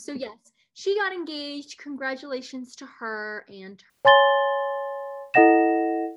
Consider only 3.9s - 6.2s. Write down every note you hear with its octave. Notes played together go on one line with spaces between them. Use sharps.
C#5 G#5 C6 A6 G7
E4 A4 D#5 F#5 A#6 E7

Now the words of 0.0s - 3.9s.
So yes, she got engaged. Congratulations to her and